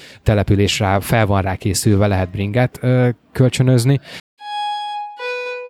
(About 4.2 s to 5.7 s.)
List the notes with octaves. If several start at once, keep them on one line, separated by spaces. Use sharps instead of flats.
G#5
B4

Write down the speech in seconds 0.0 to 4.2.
településre fel van rá készülve, lehet bringát ö, kölcsönözni.